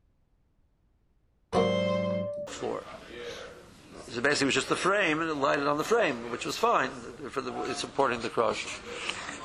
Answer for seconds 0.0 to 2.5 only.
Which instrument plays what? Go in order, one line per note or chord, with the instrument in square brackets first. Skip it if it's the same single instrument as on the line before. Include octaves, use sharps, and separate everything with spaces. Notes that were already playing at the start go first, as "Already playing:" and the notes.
[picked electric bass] G#2 F#3 [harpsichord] A#3 F#4 B4 [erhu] C5 [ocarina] D5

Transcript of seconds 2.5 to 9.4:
floor. So basically, it was just the frame, and it lighted on the frame, which was fine for the supporting the crush.